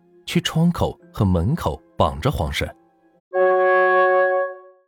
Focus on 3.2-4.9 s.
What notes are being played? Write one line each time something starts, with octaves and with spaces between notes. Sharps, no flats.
F#4 C#5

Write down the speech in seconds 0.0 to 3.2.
去窗口和门口绑着黄绳。